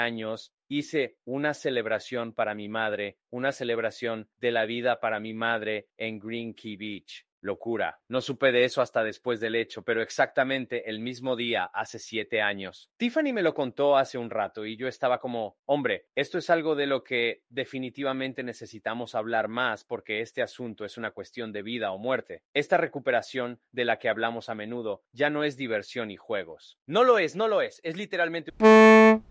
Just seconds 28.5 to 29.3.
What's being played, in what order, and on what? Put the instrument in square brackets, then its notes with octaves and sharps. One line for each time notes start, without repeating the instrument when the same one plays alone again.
[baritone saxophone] A3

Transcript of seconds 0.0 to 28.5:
años, hice una celebración para mi madre, una celebración de la vida para mi madre en Green Key Beach locura. No supe de eso hasta después del hecho, pero exactamente el mismo día, hace siete años. Tiffany me lo contó hace un rato y yo estaba como, hombre, esto es algo de lo que definitivamente necesitamos hablar más porque este asunto es una cuestión de vida o muerte. Esta recuperación de la que hablamos a menudo ya no es diversión y juegos. No lo es, no lo es, es literalmente